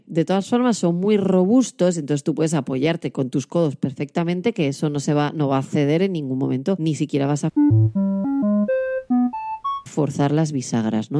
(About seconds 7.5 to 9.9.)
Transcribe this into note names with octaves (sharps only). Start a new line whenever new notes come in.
D4
A2
G3
C#4
G#3
C5
B3
A5
C#6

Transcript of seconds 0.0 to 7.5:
De todas formas son muy robustos, entonces tú puedes apoyarte con tus codos perfectamente, que eso no se va, no va a ceder en ningún momento, ni siquiera vas a